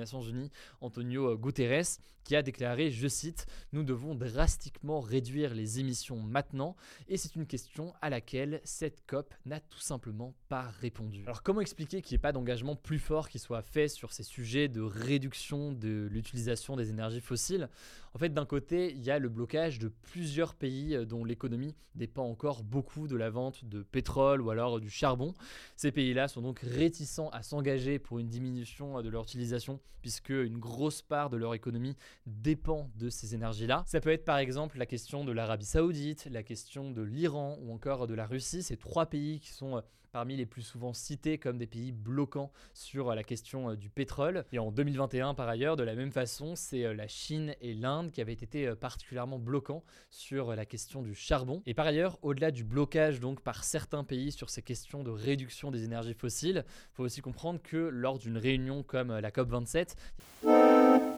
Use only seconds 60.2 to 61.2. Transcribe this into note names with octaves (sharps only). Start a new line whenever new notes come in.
B3 C4 D#4 A4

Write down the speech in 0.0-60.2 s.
Nations Unies, Antonio Guterres, qui a déclaré, je cite, Nous devons drastiquement réduire les émissions maintenant, et c'est une question à laquelle cette COP n'a tout simplement pas répondu. Alors comment expliquer qu'il n'y ait pas d'engagement plus fort qui soit fait sur ces sujets de réduction de l'utilisation des énergies fossiles. En fait, d'un côté, il y a le blocage de plusieurs pays euh, dont l'économie dépend encore beaucoup de la vente de pétrole ou alors du charbon. Ces pays-là sont donc réticents à s'engager pour une diminution euh, de leur utilisation puisque une grosse part de leur économie dépend de ces énergies-là. Ça peut être par exemple la question de l'Arabie Saoudite, la question de l'Iran ou encore de la Russie. Ces trois pays qui sont euh, parmi les plus souvent cités comme des pays bloquants sur la question du pétrole. Et en 2021, par ailleurs, de la même façon, c'est la Chine et l'Inde qui avaient été particulièrement bloquants sur la question du charbon. Et par ailleurs, au-delà du blocage donc par certains pays sur ces questions de réduction des énergies fossiles, il faut aussi comprendre que lors d'une réunion comme la COP27, il